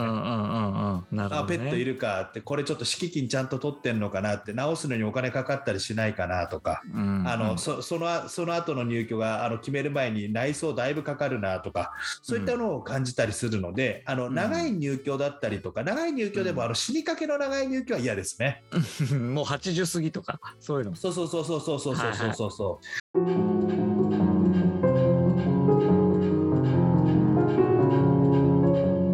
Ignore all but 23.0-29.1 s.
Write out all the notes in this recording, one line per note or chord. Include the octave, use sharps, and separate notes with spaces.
F3 F#4
G#2
F3
G#2
D#3 F#4
F#2
F3
F#2
C3 C5
F2
F#3
C#3
D#3 G#4
F#2
F#3
D#3
C3
F2
D#3
G#2
G#3 F4
A#2 F#4
C#3
F2
C#3
F2
F3 C#5
F#2